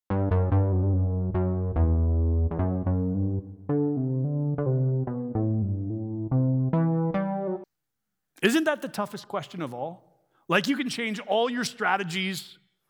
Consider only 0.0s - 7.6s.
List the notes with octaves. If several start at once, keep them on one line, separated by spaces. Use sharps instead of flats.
G2
F#2
G2
F#2
G2
F#2
F#2
E2
E2
F#2
F#2
G2
D3
C3
D3
D3
C3
B2
A2
G2
A2
C3
E3
G3
F#3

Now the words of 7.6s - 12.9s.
Isn't that the toughest question of all? Like, you can change all your strategies,